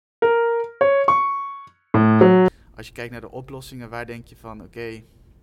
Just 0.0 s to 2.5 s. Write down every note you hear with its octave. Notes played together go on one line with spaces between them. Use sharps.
A#4
C#5
C#6
A2
F#3